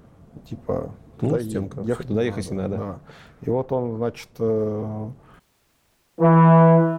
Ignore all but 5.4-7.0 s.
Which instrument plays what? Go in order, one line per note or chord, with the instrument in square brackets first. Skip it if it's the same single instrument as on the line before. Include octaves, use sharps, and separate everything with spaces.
[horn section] E3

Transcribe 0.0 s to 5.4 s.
типа Ну, туда е- стенка. ехать Туда ехать не надо. да. И вот он, значит, э,